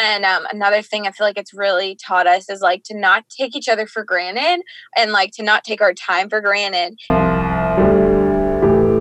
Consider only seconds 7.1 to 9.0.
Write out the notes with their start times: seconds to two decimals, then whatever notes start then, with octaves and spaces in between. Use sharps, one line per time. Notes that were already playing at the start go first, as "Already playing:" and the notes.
Already playing: C2 C3 F3 F5
7.77 D2 D3 G3
8.62 A2 E3 A3 G4